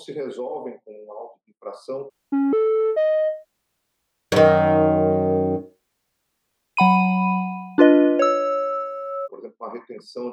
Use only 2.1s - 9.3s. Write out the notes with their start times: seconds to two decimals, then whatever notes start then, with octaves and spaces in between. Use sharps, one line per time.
2.32 C#4
2.53 A4
2.96 D#5
4.32 F#2 D#3
6.77 F#3 F#5 B5 D#7
7.78 D4 F4 B4 D#5
8.19 C#5 E6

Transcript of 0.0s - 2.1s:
se resolvem com uma auto-infração,